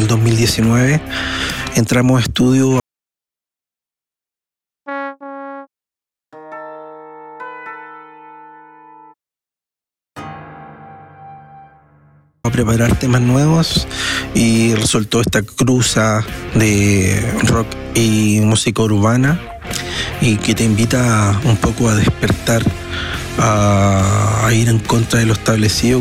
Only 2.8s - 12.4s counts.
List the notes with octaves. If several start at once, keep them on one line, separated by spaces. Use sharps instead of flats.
C#4
C#4
D#3
A4
B4
A4
G1 D2 D#3 G#4 D#5 G5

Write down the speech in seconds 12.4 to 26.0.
a preparar temas nuevos y resultó esta cruza de rock y música urbana y que te invita un poco a despertar, a, ir en contra de lo establecido